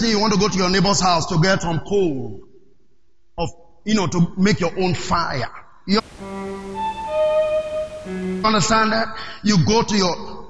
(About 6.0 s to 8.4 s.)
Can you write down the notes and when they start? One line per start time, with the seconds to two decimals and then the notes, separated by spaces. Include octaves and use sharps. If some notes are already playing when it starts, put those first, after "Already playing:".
6.19 G3
6.75 A5
7.07 D#5
8.05 F#3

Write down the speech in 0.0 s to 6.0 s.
thing you want to go to your neighbor's house to get some coal of, you know, to make your own fire. You